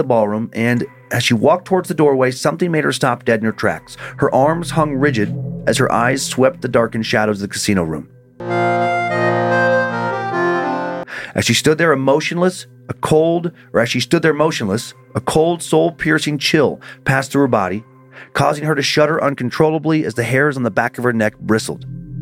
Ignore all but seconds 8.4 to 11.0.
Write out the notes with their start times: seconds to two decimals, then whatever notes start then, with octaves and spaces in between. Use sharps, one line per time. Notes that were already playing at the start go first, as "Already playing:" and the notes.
Already playing: A#2 F3
8.50 F5
8.80 F5
9.10 A#2 F3 D#5
9.51 C5
9.71 C5
9.92 A#4
10.11 G4
10.32 C3 F3 F4
10.54 C4
10.62 D4